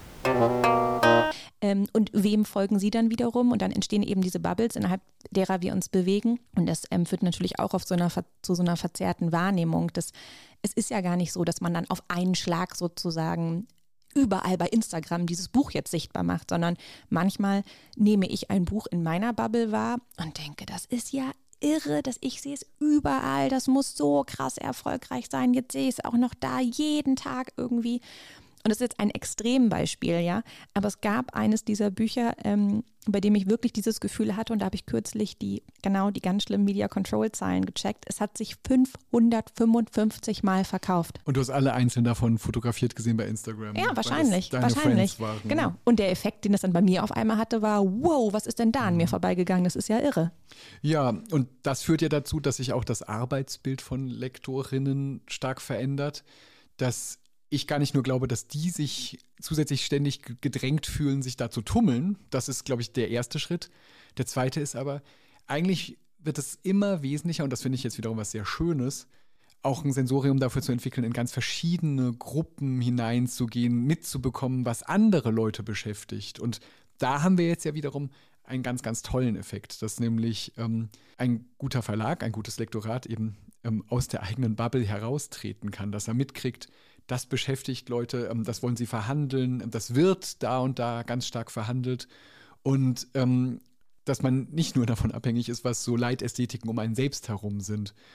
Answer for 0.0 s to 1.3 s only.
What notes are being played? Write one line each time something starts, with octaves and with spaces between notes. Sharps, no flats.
C3 G3
B2
A#2
B2
A#3
A#2 D#4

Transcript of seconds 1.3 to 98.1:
Ähm, und wem folgen sie dann wiederum? Und dann entstehen eben diese Bubbles, innerhalb derer wir uns bewegen. Und das ähm, führt natürlich auch auf so einer, zu so einer verzerrten Wahrnehmung. Das, es ist ja gar nicht so, dass man dann auf einen Schlag sozusagen überall bei Instagram dieses Buch jetzt sichtbar macht, sondern manchmal nehme ich ein Buch in meiner Bubble wahr und denke, das ist ja irre, dass ich sehe es überall, das muss so krass erfolgreich sein, jetzt sehe ich es auch noch da jeden Tag irgendwie. Und das ist jetzt ein Extrembeispiel, ja. Aber es gab eines dieser Bücher, ähm, bei dem ich wirklich dieses Gefühl hatte, und da habe ich kürzlich die, genau die ganz schlimmen Media Control Zahlen gecheckt. Es hat sich 555 Mal verkauft. Und du hast alle einzeln davon fotografiert gesehen bei Instagram. Ja, wahrscheinlich. wahrscheinlich. Waren, genau. Und der Effekt, den es dann bei mir auf einmal hatte, war, wow, was ist denn da an mhm. mir vorbeigegangen? Das ist ja irre. Ja, und das führt ja dazu, dass sich auch das Arbeitsbild von Lektorinnen stark verändert. Dass ich gar nicht nur glaube, dass die sich zusätzlich ständig gedrängt fühlen, sich da zu tummeln. Das ist, glaube ich, der erste Schritt. Der zweite ist aber, eigentlich wird es immer wesentlicher, und das finde ich jetzt wiederum was sehr Schönes, auch ein Sensorium dafür zu entwickeln, in ganz verschiedene Gruppen hineinzugehen, mitzubekommen, was andere Leute beschäftigt. Und da haben wir jetzt ja wiederum einen ganz, ganz tollen Effekt, dass nämlich ähm, ein guter Verlag, ein gutes Lektorat eben ähm, aus der eigenen Bubble heraustreten kann, dass er mitkriegt, das beschäftigt Leute, ähm, das wollen sie verhandeln, ähm, das wird da und da ganz stark verhandelt und ähm, dass man nicht nur davon abhängig ist, was so Leitästhetiken um einen selbst herum sind.